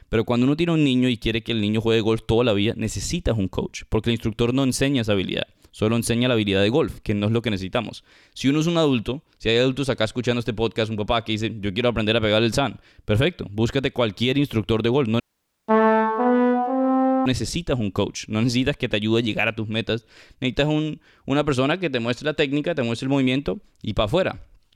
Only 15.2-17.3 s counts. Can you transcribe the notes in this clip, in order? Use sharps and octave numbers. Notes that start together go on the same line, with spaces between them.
A3
B3
C4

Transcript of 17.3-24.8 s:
necesitas un coach, no necesitas que te ayude a llegar a tus metas, necesitas una persona que te muestre la técnica, te muestre el movimiento y para afuera.